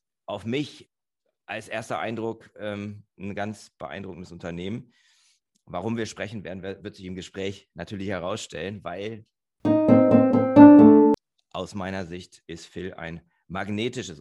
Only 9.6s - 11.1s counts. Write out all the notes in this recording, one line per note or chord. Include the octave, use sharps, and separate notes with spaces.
D#4
C4
C4
C4
D4
A3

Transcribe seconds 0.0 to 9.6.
auf mich als erster Eindruck ähm, ein ganz beeindruckendes Unternehmen. Warum wir sprechen werden, wird sich im Gespräch natürlich herausstellen, weil